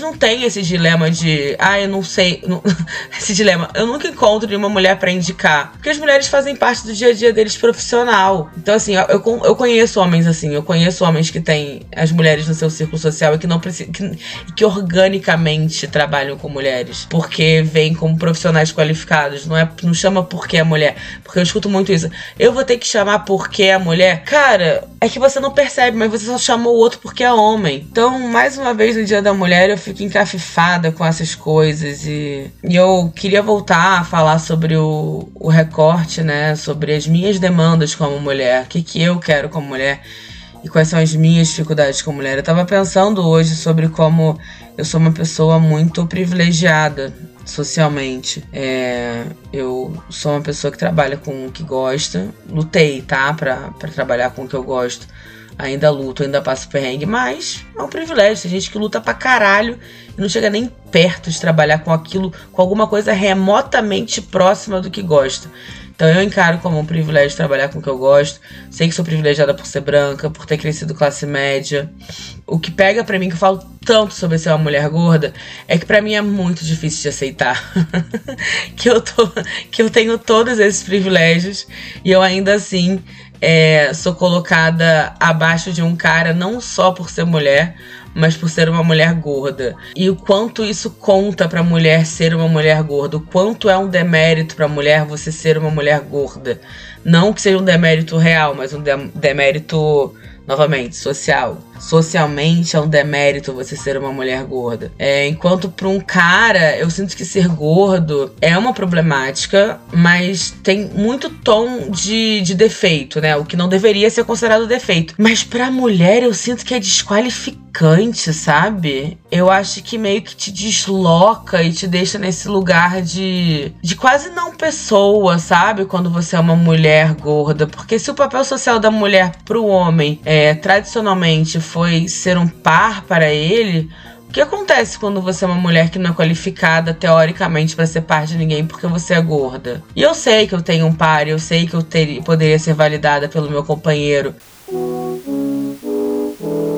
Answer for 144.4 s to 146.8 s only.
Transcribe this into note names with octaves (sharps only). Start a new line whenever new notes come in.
E3 B3 F#4
C#3 G#3 C#4
B3 D4 G#4
E3 G#3 D4 A4